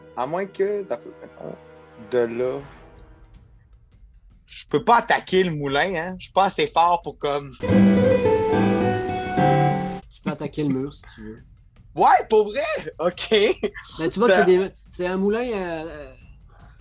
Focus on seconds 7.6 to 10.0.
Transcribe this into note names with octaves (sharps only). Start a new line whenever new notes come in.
B4
A2 G3 B3 E4 C5
B4
C5
B4
A4
A2 G3 B3 E4 G4
F#4
F#4
F#4
D3 F#3 C4 E4 G4